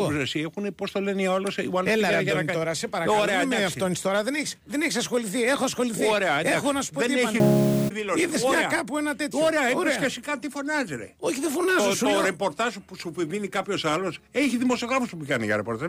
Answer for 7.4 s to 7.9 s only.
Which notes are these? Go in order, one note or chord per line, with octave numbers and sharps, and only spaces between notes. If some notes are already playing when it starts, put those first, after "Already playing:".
Already playing: C#3 F3 G#3 C#4